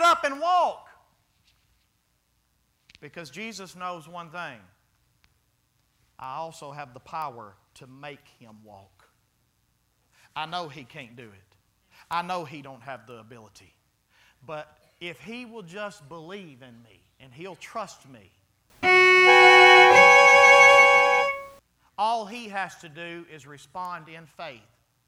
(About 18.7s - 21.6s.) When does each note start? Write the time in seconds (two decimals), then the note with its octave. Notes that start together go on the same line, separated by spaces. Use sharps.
18.85 F#4
19.27 B4 G5 G#5
19.92 C#5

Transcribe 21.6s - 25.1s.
all he has to do is respond in faith.